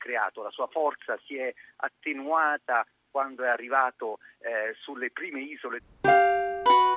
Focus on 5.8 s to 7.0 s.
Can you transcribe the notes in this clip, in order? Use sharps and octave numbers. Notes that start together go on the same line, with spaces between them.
G4 F5
F#4 B4